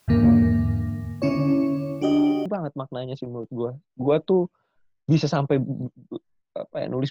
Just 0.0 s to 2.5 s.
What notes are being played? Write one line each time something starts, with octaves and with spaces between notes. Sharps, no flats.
E2 G#2 D3 A#3
D3 C#4 E4 C#5
D4 F#4 G4 D#5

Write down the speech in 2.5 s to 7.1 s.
banget maknanya sih menurut gue gue tuh bisa sampai apa ya nulis